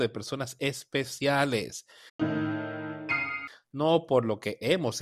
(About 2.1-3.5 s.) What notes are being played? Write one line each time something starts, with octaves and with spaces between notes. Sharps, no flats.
A2 D#3 D#4
D#6 F6 C7 C#7 D#7